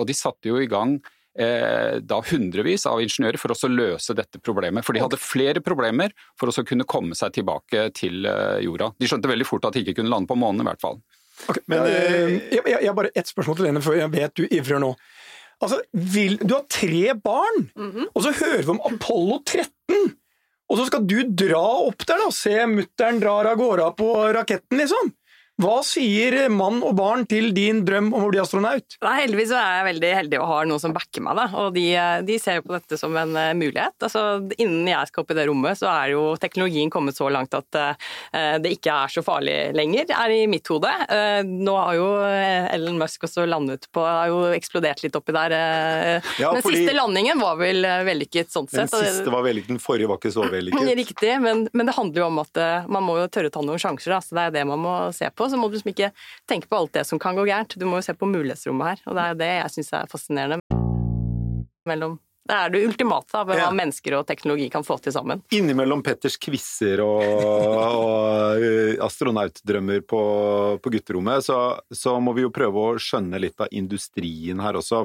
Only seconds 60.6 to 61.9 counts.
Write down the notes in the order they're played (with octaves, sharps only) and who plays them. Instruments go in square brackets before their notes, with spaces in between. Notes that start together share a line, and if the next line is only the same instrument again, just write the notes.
[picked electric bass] A#1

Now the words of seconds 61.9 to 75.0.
mellom det er det ultimate av hva ja. mennesker og teknologi kan få til sammen. Innimellom Petters quizer og, og eh, astronautdrømmer på, på gutterommet, så, så, må vi jo prøve å skjønne litt av industrien her også.